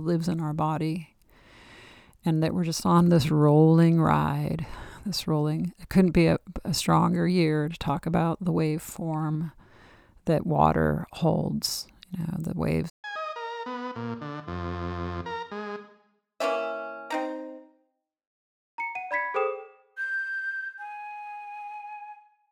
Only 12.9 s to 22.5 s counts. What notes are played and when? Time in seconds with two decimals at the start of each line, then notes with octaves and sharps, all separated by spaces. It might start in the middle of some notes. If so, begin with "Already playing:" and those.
13.04 G#5
13.16 D#5
13.36 A#4
13.66 B3
13.96 A#2
14.21 D3
14.47 F2
15.26 A#4
15.51 G#3
16.40 E3 A#3 C#4 E5
17.10 C4 D#4 A#5
18.78 A#5 C#7
18.95 F#5 D#7
19.11 D5 B5 G#6 B6 C#7
19.34 G#4 A4 C5 G5 D#6 E7
19.98 G6
20.79 G#5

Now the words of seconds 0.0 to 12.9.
lives in our body. And that we're just on this rolling ride, this rolling. It couldn't be a, a stronger year to talk about the waveform that water holds. You know, the wave